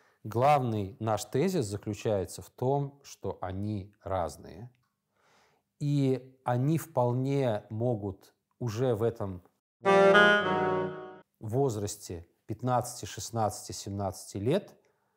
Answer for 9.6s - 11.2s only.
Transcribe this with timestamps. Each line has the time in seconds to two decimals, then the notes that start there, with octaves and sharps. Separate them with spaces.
9.84 A#2 F3 G3
10.12 G#3
10.40 G2 D#3 F#3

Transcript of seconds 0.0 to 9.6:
Главный наш тезис заключается в том, что они разные, и они вполне могут уже в этом